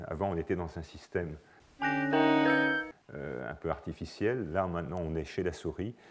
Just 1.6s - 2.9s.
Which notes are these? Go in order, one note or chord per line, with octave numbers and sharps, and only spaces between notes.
D3 C#4 G4 G#5 F#6 A#6
D#4 A#4 F#5 G5 F#7
B4 E6 G6 C#7